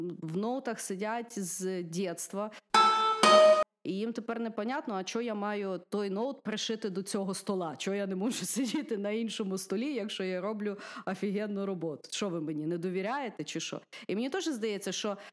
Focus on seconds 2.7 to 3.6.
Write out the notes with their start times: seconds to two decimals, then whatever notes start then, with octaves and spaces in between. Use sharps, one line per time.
2.74 A4
3.23 D#5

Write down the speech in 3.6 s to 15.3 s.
і їм тепер непонятно, а що я маю той ноут пришити до цього стола? Чого я не можу сидіти на іншому столі, якщо я роблю офігенну роботу? Що ви мені не довіряєте, чи що? І мені теж здається, що